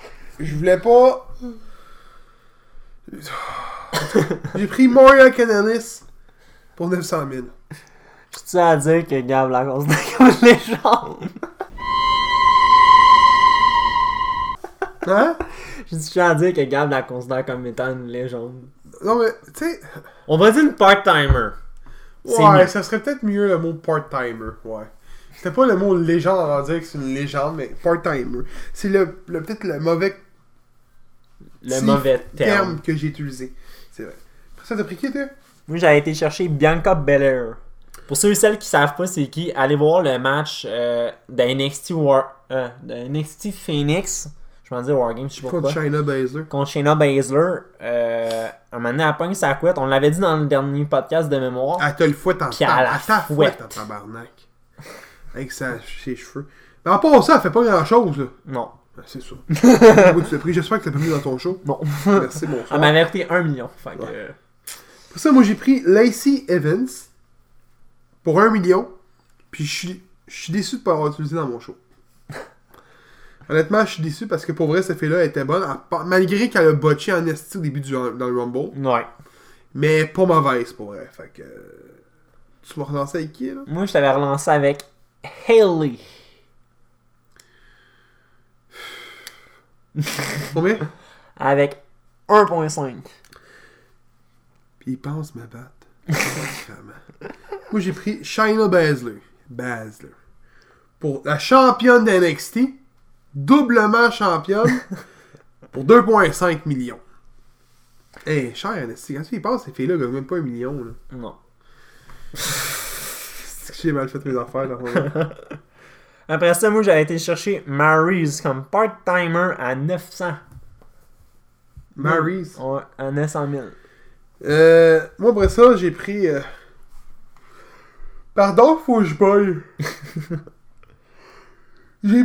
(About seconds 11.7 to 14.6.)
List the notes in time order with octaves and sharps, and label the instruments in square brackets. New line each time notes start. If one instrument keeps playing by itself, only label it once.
[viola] B5 C6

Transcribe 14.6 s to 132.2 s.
Hein? Je tiens à dire que Gab la considère comme étant une légende. Non mais, tu sais. On va dire une part-timer. Ouais, mieux. ça serait peut-être mieux le mot part-timer. Ouais. C'était pas le mot légende à dire que c'est une légende, mais part-timer. C'est le, le- peut-être le mauvais Le mauvais terme. terme que j'ai utilisé. C'est vrai. Ça, t'as pris qui, toi? Moi, j'ai été chercher Bianca Belair. Pour ceux et celles qui savent pas c'est qui, allez voir le match euh, de NXT War, euh, NXT Phoenix. Je m'en dis Wargames, je sais pas Contre. China Baszler. Contre Shayna Baszler. Euh, un moment donné, elle pogne sa couette. On l'avait dit dans le dernier podcast de mémoire. Elle te le fouette en Puis à la ta fouette. en tabarnak. Avec sa, ses cheveux. Mais en part ça, elle fait pas grand chose, là. Non. Ben, c'est ça. Moi, tu l'as pris. J'espère que tu l'as pas mis dans ton show. Non. Merci, Elle bonsoir. m'avait coûté 1 million. Fait que, Ouais. Pour ça, moi, j'ai pris Lacey Evans pour 1 million. Puis je suis, je suis déçu de pas l'avoir utilisé dans mon show. Honnêtement, je suis déçu parce que pour vrai, cette fille-là était bonne. malgré qu'elle a botché en esti au début du, dans le Rumble. Ouais. Mais pas mauvaise pour vrai. Fait que. euh, Tu m'as relancé avec qui, là? Moi, je t'avais relancé avec Haley. Combien? Avec 1.5. Puis il pense me battre. Moi, j'ai pris Shayna Baszler. Baszler. Pour la championne d'NXT. Doublement championne. pour 2,5 millions. Hey, cher NXT. Quand tu y penses, ces filles-là gagnent même pas un million. Là. Non. C'est que j'ai mal fait mes affaires. Là, Après ça, moi, j'avais été chercher Maryse comme part-timer à 900. Maryse? Ouais, à 900 000. Euh, moi, après ça, j'ai pris. euh, Pardon, faut que je boille. j'ai